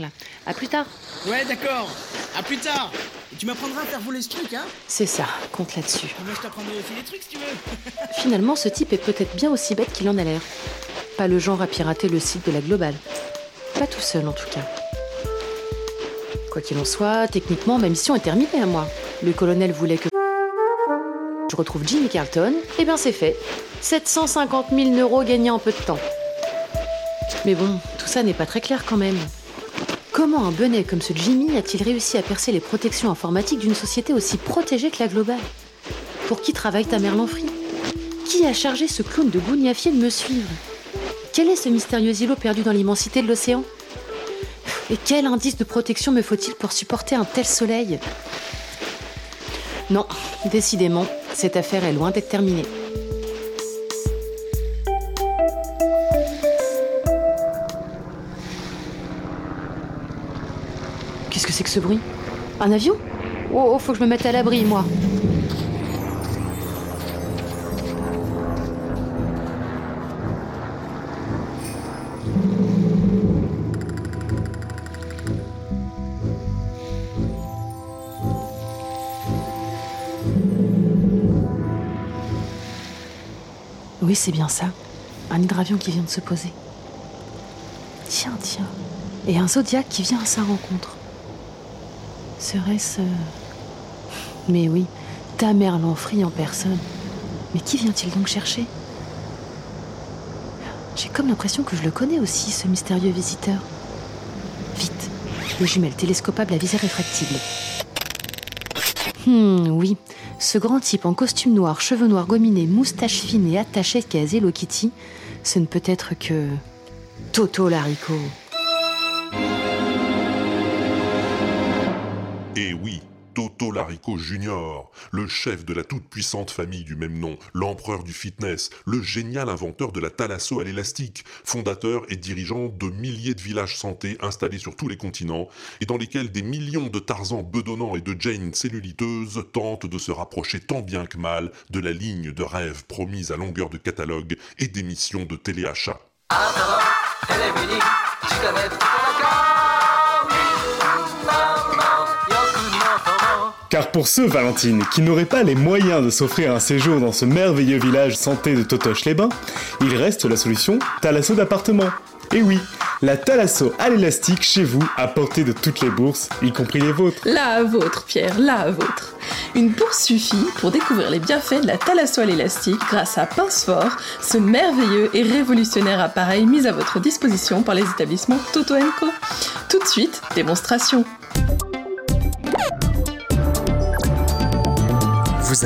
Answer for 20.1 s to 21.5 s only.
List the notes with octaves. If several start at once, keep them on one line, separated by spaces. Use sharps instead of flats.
G4
A4
A#4
A#4
D4
D#4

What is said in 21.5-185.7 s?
je retrouve Jimmy Carlton, et bien c'est fait. 750 000 euros gagnés en peu de temps. Mais bon, tout ça n'est pas très clair quand même. Comment un benet comme ce Jimmy a-t-il réussi à percer les protections informatiques d'une société aussi protégée que la Globale? Pour qui travaille ta mère Lanfry? Qui a chargé ce clown de gougnafier de me suivre? Quel est ce mystérieux îlot perdu dans l'immensité de l'océan? Et quel indice de protection me faut-il pour supporter un tel soleil Non, décidément, cette affaire est loin d'être terminée. Qu'est-ce que c'est que ce bruit? Un avion? Oh, oh, faut que je me mette à l'abri, moi. Oui, c'est bien ça. Un hydravion qui vient de se poser. Tiens, tiens. Et un zodiaque qui vient à sa rencontre. Serait-ce. euh, Mais oui, ta mère Lanfry en personne. Mais qui vient-il donc chercher? J'ai comme l'impression que je le connais aussi, ce mystérieux visiteur. Vite, le jumelle télescopable à visée réfractible. Hmm, oui, ce grand type en costume noir, cheveux noirs gominés, moustache fine et attaché qu'à Hello Kitty, ce ne peut être que. Toto Larico. Et oui, Toto Larico Junior, le chef de la toute-puissante famille du même nom, l'empereur du fitness, le génial inventeur de la thalasso à l'élastique, fondateur et dirigeant de milliers de villages santé installés sur tous les continents, et dans lesquels des millions de Tarzans bedonnants et de Jane celluliteuses tentent de se rapprocher tant bien que mal de la ligne de rêve promise à longueur de catalogue et d'émissions de téléachat. Car pour ceux, Valentine, qui n'auraient pas les moyens de s'offrir un séjour dans ce merveilleux village santé de Totoche-les-Bains, il reste la solution Thalasso d'appartement. Et oui, la Thalasso à l'élastique chez vous, à portée de toutes les bourses, y compris les vôtres. La vôtre, Pierre, la vôtre. Une bourse suffit pour découvrir les bienfaits de la Thalasso à l'élastique grâce à Pincefort, ce merveilleux et révolutionnaire appareil mis à votre disposition par les établissements Toto Co. Tout de suite, démonstration. Vous